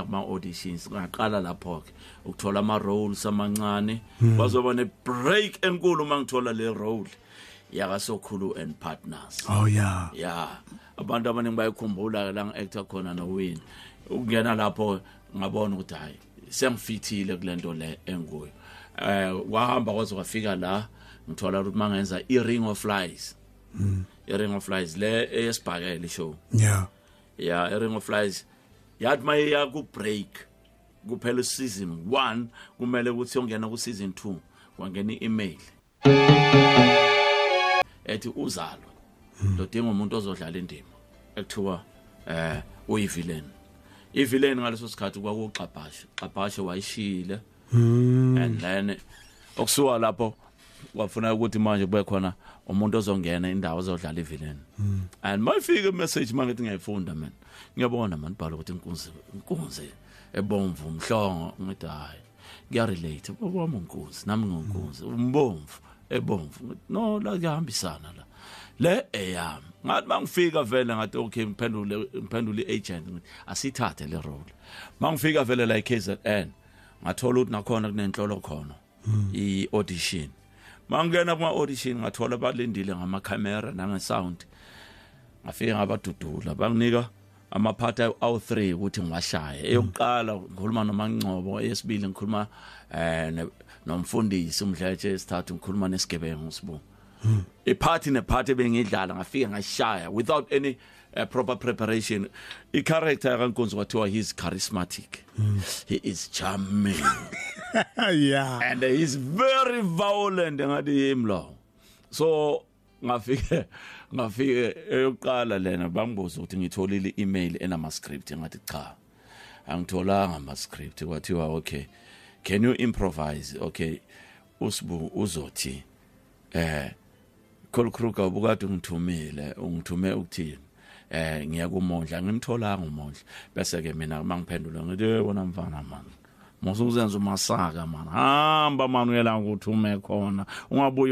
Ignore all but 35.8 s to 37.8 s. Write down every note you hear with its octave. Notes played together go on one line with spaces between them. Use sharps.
C#3 G#4 D5 F#5 A5
D3
C#3
B2
F#4 C#5 G#5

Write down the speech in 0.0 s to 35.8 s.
kuma auditions ngaqala lapho ke ukuthola ama roles amancane kwazoba ne break enkulu mangithola le role yaka sokhulu and partners. Oh yeah. Ya. Abantu abaningi bayikhumbula la ngi-actor khona nowini ukungena lapho ngabona ukuthi hayi sengifithile kulento le enguyo eh wahamba kwaze kwafika la ngithola ukuthi mangenza i-ring of flies. I-ring of flies le eyesibhakele show. Yeah. Ya i-ring of flies. Yathi maye yaku-break kuphela season 1 kumele ukuthi yongena ku season 2 kwangena i-email